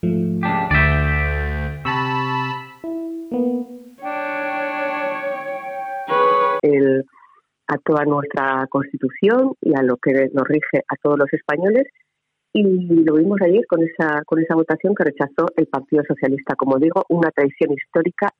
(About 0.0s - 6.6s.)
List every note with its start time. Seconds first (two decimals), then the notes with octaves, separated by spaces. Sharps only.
0.03 G#2 F3 A3
0.43 C#2 D4 G4
0.71 D2 D3 D5 E5 G6
1.85 C3 A5 B5 C#6 E6
2.84 E4
3.31 A#3 B3
4.03 D4 C#5 G5
6.09 G#4 B4 C#5